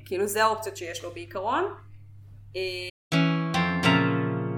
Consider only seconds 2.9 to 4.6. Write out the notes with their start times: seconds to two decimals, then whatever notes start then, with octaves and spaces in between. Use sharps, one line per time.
3.12 E3 C#4
3.54 F2 C4
3.83 A#2 C#3 F3 E5 A#5